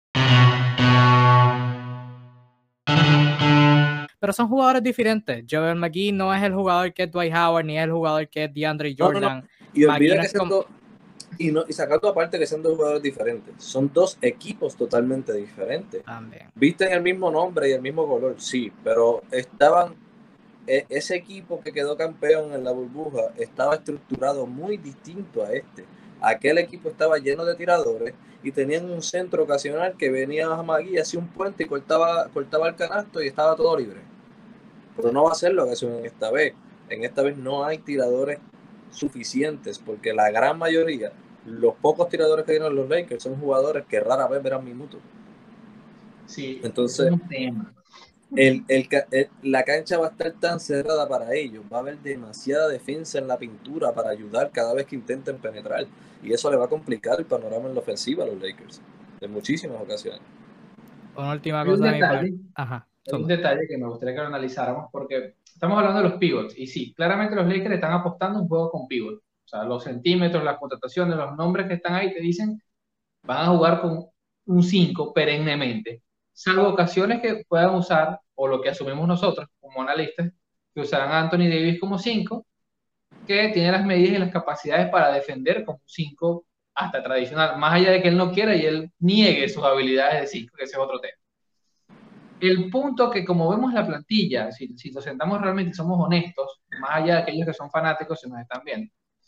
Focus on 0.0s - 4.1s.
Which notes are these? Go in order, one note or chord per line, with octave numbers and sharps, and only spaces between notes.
C3
B2
B2
D3
E3
D3
D3